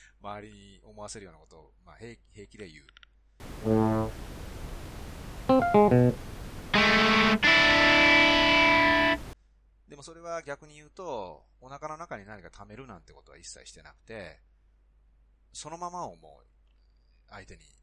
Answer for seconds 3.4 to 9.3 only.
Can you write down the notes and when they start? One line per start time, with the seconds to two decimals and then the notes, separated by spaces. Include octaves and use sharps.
3.64 A2
5.49 C4
5.62 F5
5.74 G#3
5.91 B2
6.75 G#3 A3
7.44 D4 E4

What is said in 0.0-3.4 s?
周りに思わせるようなことを、まあ平平気で言う。